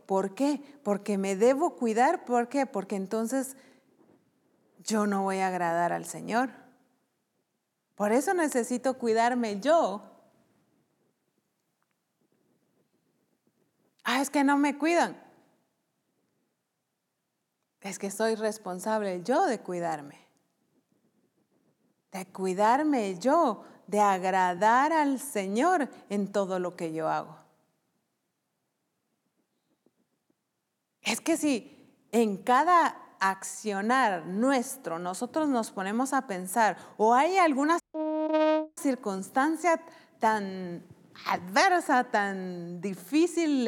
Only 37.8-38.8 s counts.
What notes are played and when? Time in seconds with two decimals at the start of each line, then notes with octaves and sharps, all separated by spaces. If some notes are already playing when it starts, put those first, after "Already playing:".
37.95 D#4
38.29 D#4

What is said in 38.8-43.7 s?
circunstancia tan adversa, tan difícil